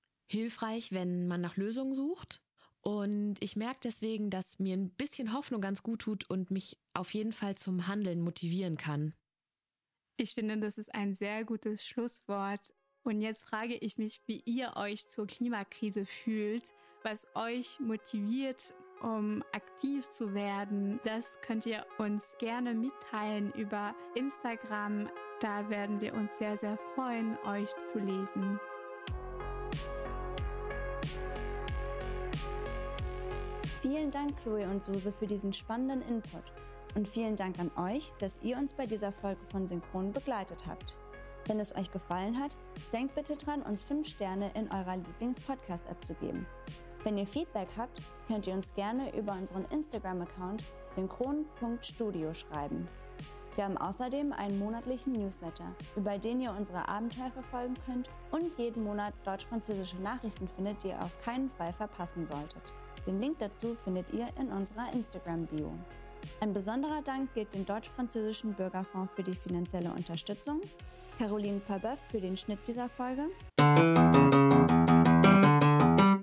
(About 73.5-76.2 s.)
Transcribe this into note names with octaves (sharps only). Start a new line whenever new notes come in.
D3
E3
E2
C#3
C#3
E2
E2
E2
E2
G3
D3
D3
E2
G3